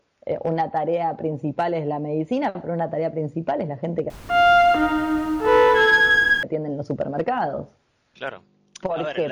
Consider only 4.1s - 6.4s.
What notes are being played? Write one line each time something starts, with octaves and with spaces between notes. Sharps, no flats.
F5
D#4
A4 B4
G#6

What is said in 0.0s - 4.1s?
eh, una tarea principal es la medicina, pero una tarea principal es la gente que